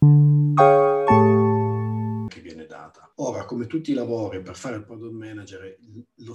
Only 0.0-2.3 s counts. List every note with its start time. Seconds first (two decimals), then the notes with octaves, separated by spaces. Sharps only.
0.02 D3
0.57 G#4 C#5 F5 G5 C#6 D#6
1.07 A2 A3 G4 A5 C#6